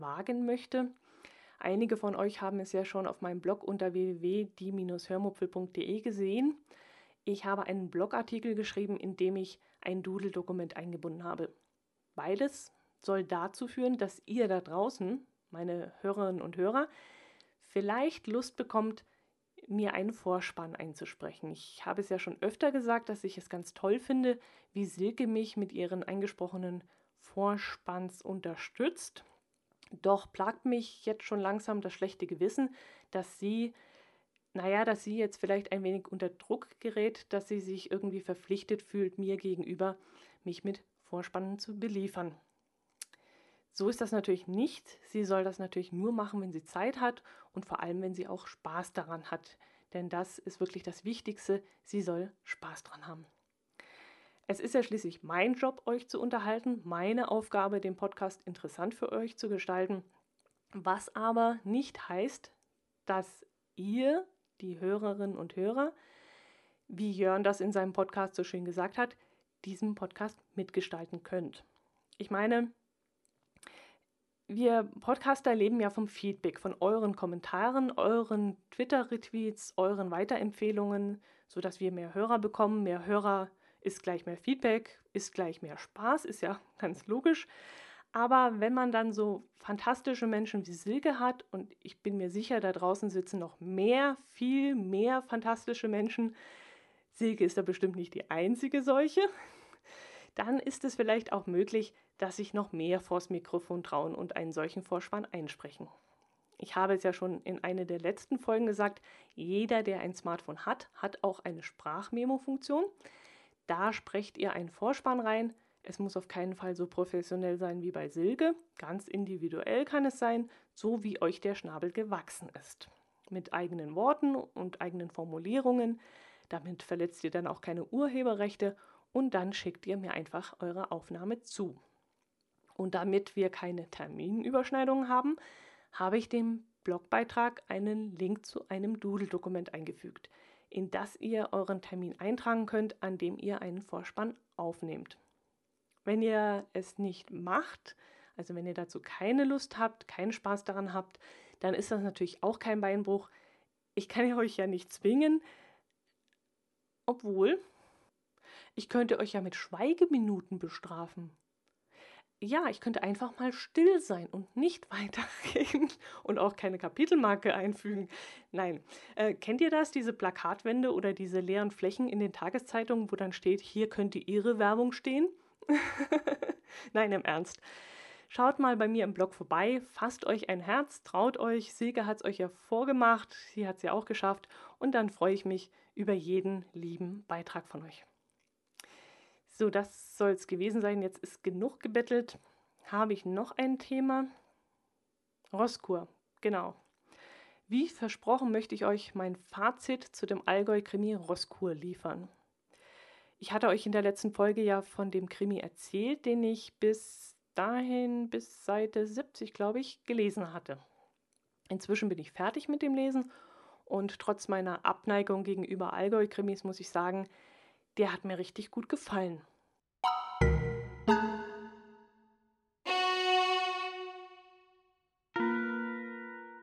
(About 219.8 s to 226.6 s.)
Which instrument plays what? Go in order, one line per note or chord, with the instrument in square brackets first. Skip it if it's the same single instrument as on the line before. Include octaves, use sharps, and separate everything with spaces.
[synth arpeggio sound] F#5 A#5 B5 D#6 E6
C#2 B2 D#3 A#4 B6
A3 G#4 A5 A#5 F#6 G#6
[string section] F#4
[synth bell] A#3 F4 [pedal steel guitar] A#4 B4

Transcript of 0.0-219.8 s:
wagen möchte. Einige von euch haben es ja schon auf meinem Blog unter www.die-hörmupfel.de gesehen. Ich habe einen Blogartikel geschrieben, in dem ich ein Doodle-Dokument eingebunden habe. Beides soll dazu führen, dass ihr da draußen, meine Hörerinnen und Hörer, vielleicht Lust bekommt, mir einen Vorspann einzusprechen. Ich habe es ja schon öfter gesagt, dass ich es ganz toll finde, wie Silke mich mit ihren eingesprochenen Vorspanns unterstützt. Doch plagt mich jetzt schon langsam das schlechte Gewissen, dass sie, naja, dass sie jetzt vielleicht ein wenig unter Druck gerät, dass sie sich irgendwie verpflichtet fühlt, mir gegenüber mich mit Vorspannen zu beliefern. So ist das natürlich nicht. Sie soll das natürlich nur machen, wenn sie Zeit hat und vor allem, wenn sie auch Spaß daran hat. Denn das ist wirklich das Wichtigste. Sie soll Spaß dran haben. Es ist ja schließlich mein Job, euch zu unterhalten, meine Aufgabe, den Podcast interessant für euch zu gestalten. Was aber nicht heißt, dass ihr, die Hörerinnen und Hörer, wie Jörn das in seinem Podcast so schön gesagt hat, diesen Podcast mitgestalten könnt. Ich meine, wir Podcaster leben ja vom Feedback, von euren Kommentaren, euren Twitter-Retweets, euren Weiterempfehlungen, sodass wir mehr Hörer bekommen. Mehr Hörer ist gleich mehr Feedback, ist gleich mehr Spaß, ist ja ganz logisch. Aber wenn man dann so fantastische Menschen wie Silke hat, und ich bin mir sicher, da draußen sitzen noch mehr, viel mehr fantastische Menschen, Silke ist da bestimmt nicht die einzige solche, dann ist es vielleicht auch möglich, dass sich noch mehr vors Mikrofon trauen und einen solchen Vorspann einsprechen. Ich habe es ja schon in einer der letzten Folgen gesagt, jeder, der ein Smartphone hat, hat auch eine Sprachmemo-Funktion. Da sprecht ihr einen Vorspann rein. Es muss auf keinen Fall so professionell sein wie bei Silke. Ganz individuell kann es sein, so wie euch der Schnabel gewachsen ist. Mit eigenen Worten und eigenen Formulierungen. Damit verletzt ihr dann auch keine Urheberrechte und dann schickt ihr mir einfach eure Aufnahme zu. Und damit wir keine Terminüberschneidungen haben, habe ich dem Blogbeitrag einen Link zu einem Doodle-Dokument eingefügt, in das ihr euren Termin eintragen könnt, an dem ihr einen Vorspann aufnehmt. Wenn ihr es nicht macht, also wenn ihr dazu keine Lust habt, keinen Spaß daran habt, dann ist das natürlich auch kein Beinbruch. Ich kann euch ja nicht zwingen, obwohl ich könnte euch ja mit Schweigeminuten bestrafen. Ja, ich könnte einfach mal still sein und nicht weitergehen und auch keine Kapitelmarke einfügen. Nein, äh, kennt ihr das, diese Plakatwände oder diese leeren Flächen in den Tageszeitungen, wo dann steht, hier könnte Ihre Werbung stehen? Nein, im Ernst. Schaut mal bei mir im Blog vorbei, fasst euch ein Herz, traut euch. Silke hat es euch ja vorgemacht, sie hat es ja auch geschafft. Und dann freue ich mich über jeden lieben Beitrag von euch. So, das soll es gewesen sein. Jetzt ist genug gebettelt. Habe ich noch ein Thema? Roskur, genau. Wie versprochen möchte ich euch mein Fazit zu dem Allgäu-Krimi Roskur liefern. Ich hatte euch in der letzten Folge ja von dem Krimi erzählt, den ich bis dahin, bis Seite 70, glaube ich, gelesen hatte. Inzwischen bin ich fertig mit dem Lesen und trotz meiner Abneigung gegenüber Allgäu-Krimis muss ich sagen, der hat mir richtig gut gefallen.